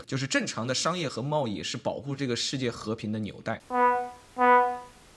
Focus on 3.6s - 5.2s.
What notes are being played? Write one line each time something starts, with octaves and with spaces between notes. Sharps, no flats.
B3
B3